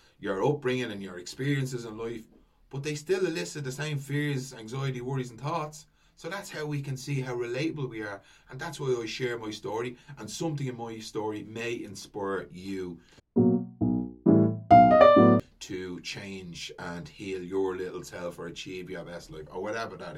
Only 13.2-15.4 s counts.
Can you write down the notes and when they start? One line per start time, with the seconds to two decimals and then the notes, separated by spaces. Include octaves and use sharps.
13.36 B2 F#3 A#3
13.81 B1
14.26 A2 E3 G3
14.71 B1 F5
14.91 D#5
15.01 D5
15.16 A2 F#3 B3